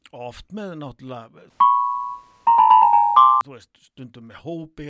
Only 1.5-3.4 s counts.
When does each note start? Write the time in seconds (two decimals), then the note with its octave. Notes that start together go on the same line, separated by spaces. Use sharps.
1.60 B5 C#6
2.47 A#5 C6
2.58 A5 B5
2.70 A5 B5
2.82 G#5 A#5
2.93 G#5 A#5
3.16 C6 D6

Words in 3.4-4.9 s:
þú veist, stundum með hópi